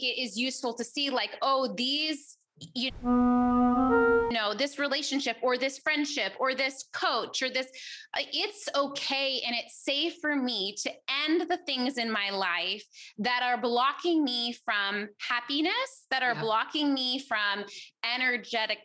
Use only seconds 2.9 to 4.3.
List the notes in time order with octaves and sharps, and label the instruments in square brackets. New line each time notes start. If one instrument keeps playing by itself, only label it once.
[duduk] B3
C4
A#4